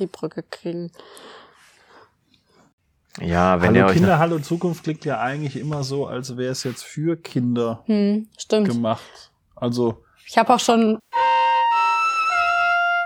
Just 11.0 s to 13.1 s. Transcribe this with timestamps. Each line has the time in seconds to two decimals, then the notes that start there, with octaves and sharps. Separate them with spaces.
11.15 C5 A#5
11.73 E6
12.31 F5